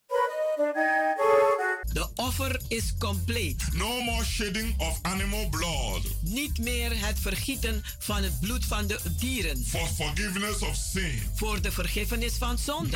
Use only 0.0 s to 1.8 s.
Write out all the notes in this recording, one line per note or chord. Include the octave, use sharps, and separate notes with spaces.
A#4 B4 C#5 B5
D#5
D4 D5
D#4 G5 G#6
G#4 A4 C#5 C#6
F#4 G#4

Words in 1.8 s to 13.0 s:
De offer is compleet. No more shedding of animal blood Niet meer het vergieten van het bloed van de dieren for forgiveness of sin. voor de vergiffenis van zonde.